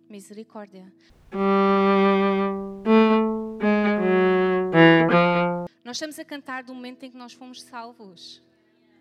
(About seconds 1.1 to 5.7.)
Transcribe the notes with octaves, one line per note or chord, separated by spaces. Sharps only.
G3
A3
G#3
F#3
E3
F3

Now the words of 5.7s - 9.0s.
Nós estamos a cantar do momento em que nós fomos salvos.